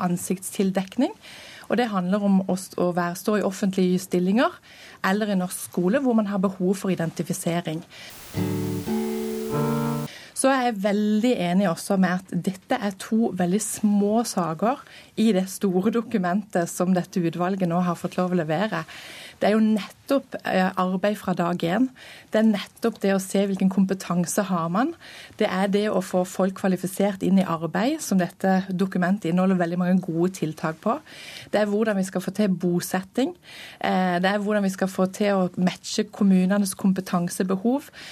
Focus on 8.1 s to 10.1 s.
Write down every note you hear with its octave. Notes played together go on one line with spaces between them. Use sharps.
G#2 D3 F#3
A3 F#4 G#4
D3 A#3